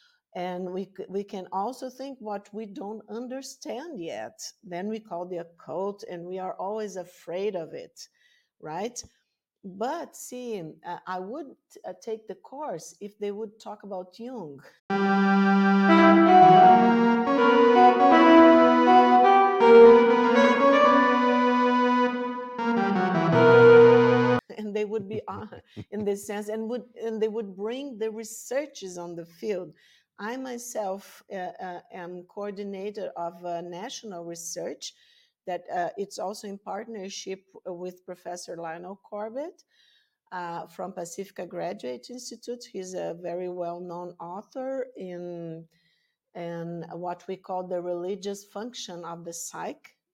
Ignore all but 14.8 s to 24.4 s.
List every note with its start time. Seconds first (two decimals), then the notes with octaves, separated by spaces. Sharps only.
14.90 G3
15.89 E4
16.26 F#4
16.42 E3
16.49 F#3
16.56 G3
16.63 A#3
17.27 C#4
17.38 B3 A#4
17.75 F#4
18.00 C#4
18.11 B3 E4
18.87 F#4
19.24 G4
19.60 A#3 A#4
19.75 A#3
19.85 B3
20.10 B3
20.24 A#3
20.34 B3 C#5
20.60 C#4
20.73 D5
20.85 B3
22.58 A#3
22.77 G3
22.95 F#3
23.14 E3
23.32 B2 A#4